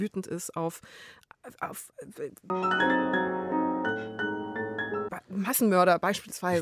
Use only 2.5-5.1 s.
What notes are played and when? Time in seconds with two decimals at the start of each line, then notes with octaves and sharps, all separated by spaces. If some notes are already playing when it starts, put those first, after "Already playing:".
Already playing: F#3 D#6
2.63 E6
2.71 F#6
2.79 C4 D#4 G#6
2.90 A6
3.13 F#3 G#6
3.49 C4 D#4
3.84 A2 F#6
4.19 G#3 D#4 F#6
4.55 A2 A6
4.79 G#6
4.91 G#3 E6